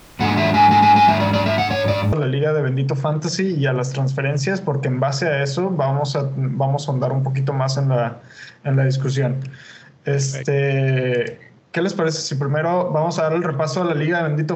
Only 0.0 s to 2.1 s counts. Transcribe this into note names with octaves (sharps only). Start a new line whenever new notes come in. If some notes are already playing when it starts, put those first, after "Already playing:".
G#2 G#3 D4 F#5
E5
G#5
G#5
G#5
G#5
E5
D5
D5
E5
F#5
C#5
D5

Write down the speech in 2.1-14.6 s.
a la liga de Bendito Fantasy y a las transferencias? Porque en base a eso vamos a, vamos a andar un poquito más en la, en la discusión. Este, ¿Qué les parece si primero vamos a dar el repaso a la liga de Bendito